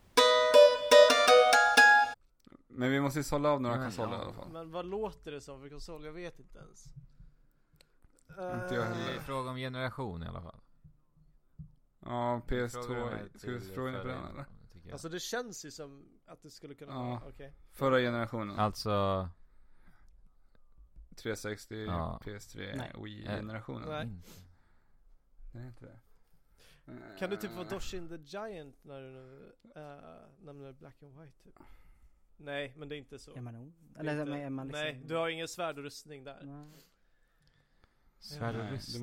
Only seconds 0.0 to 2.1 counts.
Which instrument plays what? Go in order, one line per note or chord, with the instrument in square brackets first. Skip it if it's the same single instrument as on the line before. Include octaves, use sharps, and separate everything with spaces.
[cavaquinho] B4 D#5
[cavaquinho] B4 [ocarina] D5
[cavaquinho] B4 D#5 [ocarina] D5
[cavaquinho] D5 F5
[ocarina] B4 [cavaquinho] D#5 F#5
[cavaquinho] F5 G#5
F5 G#5